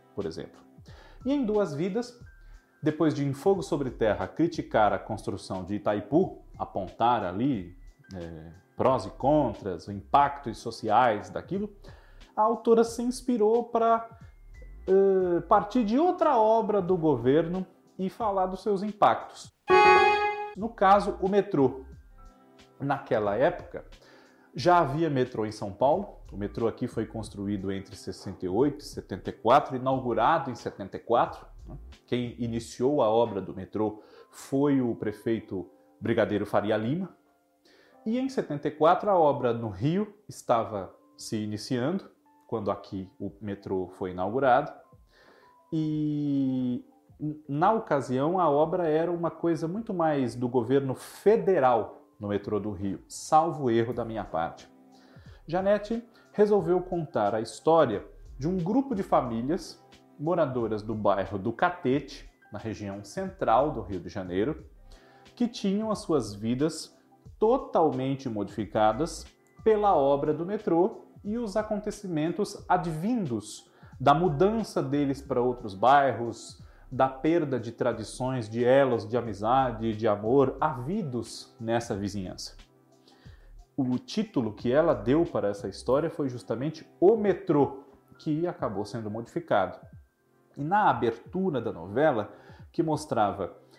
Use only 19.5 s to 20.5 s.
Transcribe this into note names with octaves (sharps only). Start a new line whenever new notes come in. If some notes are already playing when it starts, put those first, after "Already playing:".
F#4 G#4
F#4
G4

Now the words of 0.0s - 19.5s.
por exemplo. E em Duas Vidas, depois de Em Fogo sobre Terra criticar a construção de Itaipu, apontar ali é, prós e contras, impactos sociais daquilo, a autora se inspirou para uh, partir de outra obra do governo e falar dos seus impactos.